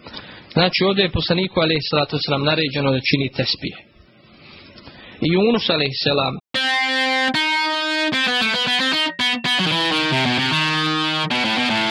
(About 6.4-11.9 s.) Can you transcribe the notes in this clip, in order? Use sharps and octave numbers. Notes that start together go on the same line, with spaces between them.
C4
D#4
C4
B3
A3
B3
B3
C4
D#4
B3
B3
F#3
D#3
E3
D#3
C3
B2
C3
D#3
B2
A2
B2
A2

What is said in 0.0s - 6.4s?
Znači ovdje je poslaniku a.s. naređeno da čini tespije. I Yunus a.s.